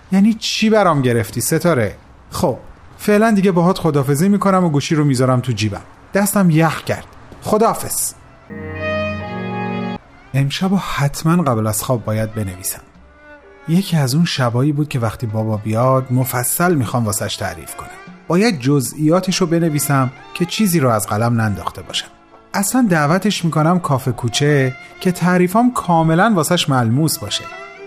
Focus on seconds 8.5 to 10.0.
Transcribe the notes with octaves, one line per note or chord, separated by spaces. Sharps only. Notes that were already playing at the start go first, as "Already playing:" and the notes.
Already playing: F#2 D#3 G#3
D#5
A#2 F#3 G#4